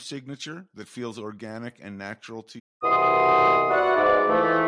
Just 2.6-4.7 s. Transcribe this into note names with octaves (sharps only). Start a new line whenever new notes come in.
C2 B2 E3 B3 C6 D#6
F#4 B4 D5 E5 F#5
G#2 D5
E3 F3 A3